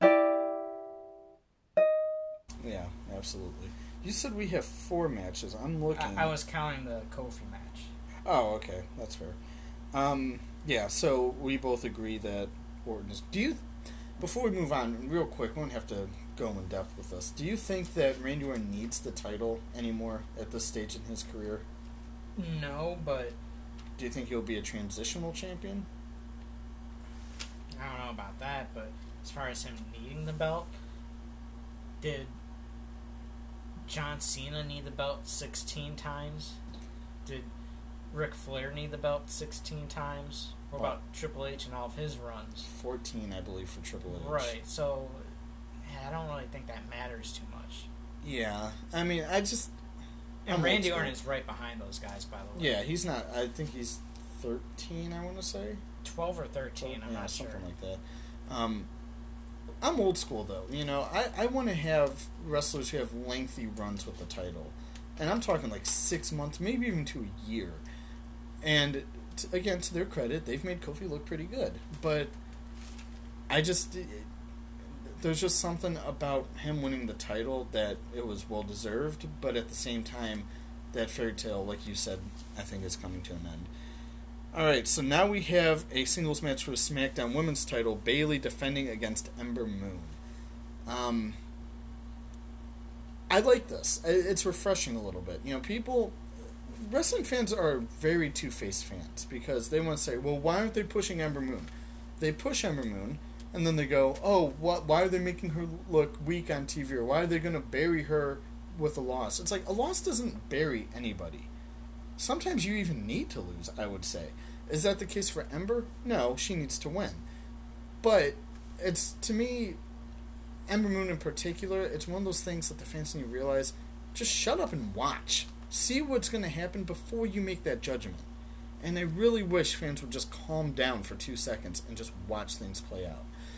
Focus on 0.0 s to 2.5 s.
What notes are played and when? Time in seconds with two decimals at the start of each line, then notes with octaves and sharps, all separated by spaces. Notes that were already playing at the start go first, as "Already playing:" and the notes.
0.01 E4 G4 D5
1.77 D#5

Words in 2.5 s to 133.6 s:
Yeah, absolutely. You said we have four matches. I'm looking. I, I was counting the Kofi match. Oh, okay, that's fair. Um, yeah, so we both agree that Orton is. Do you? Before we move on, real quick, we don't have to go in depth with this. Do you think that Randy Orton needs the title anymore at this stage in his career? No, but Do you think he'll be a transitional champion? I don't know about that, but as far as him needing the belt, did John Cena need the belt 16 times? Did Ric Flair need the belt 16 times? What about Triple H and all of his runs? Fourteen, I believe, for Triple H. Right, so I don't really think that matters too much. Yeah, I mean, I just. And I'm Randy Orton is right behind those guys, by the way. Yeah, he's not. I think he's thirteen. I want to say. 12 or 13, I'm yeah, not something sure. like that. Um, I'm old school though. You know, I, I want to have wrestlers who have lengthy runs with the title, and I'm talking like six months, maybe even to a year. And t- again, to their credit, they've made Kofi look pretty good. But I just there's just something about him winning the title that it was well deserved. But at the same time, that fairy tale, like you said, I think is coming to an end. All right, so now we have a singles match for the SmackDown Women's title: Bayley defending against Ember Moon. Um, I like this. It's refreshing a little bit. You know, people, wrestling fans are very two-faced fans because they want to say, "Well, why aren't they pushing Ember Moon?" They push Ember Moon, and then they go, "Oh, what? Why are they making her look weak on TV? Or why are they going to bury her with a loss?" It's like a loss doesn't bury anybody. Sometimes you even need to lose, I would say. Is that the case for Ember? No, she needs to win. But it's to me Ember Moon in particular, it's one of those things that the fans need to realize just shut up and watch. See what's going to happen before you make that judgment. And I really wish fans would just calm down for two seconds and just watch things play out.